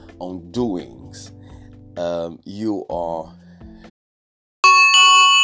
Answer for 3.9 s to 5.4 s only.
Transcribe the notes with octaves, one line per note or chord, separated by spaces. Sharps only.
C#6
F#7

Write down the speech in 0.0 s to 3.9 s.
own doings, um, you are